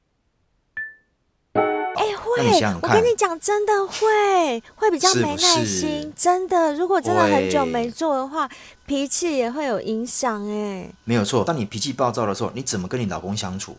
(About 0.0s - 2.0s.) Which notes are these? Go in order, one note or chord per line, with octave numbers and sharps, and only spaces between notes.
A6
D#4 F#4 G#4 A4 D#5 F#5 G5 E6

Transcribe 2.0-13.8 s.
哎、欸，会，想想，我跟你讲，真的会，会比较没耐心，是是真的。如果真的很久没做的话。脾气也会有影响哎，没有错。当你脾气暴躁的时候，你怎么跟你老公相处？